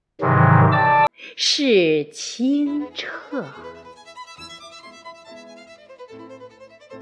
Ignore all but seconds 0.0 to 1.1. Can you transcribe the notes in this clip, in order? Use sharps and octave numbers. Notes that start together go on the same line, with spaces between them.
G#2 C3 D#3 E3 F#3
D5 A5 D6 E6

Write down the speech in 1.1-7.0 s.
是清澈。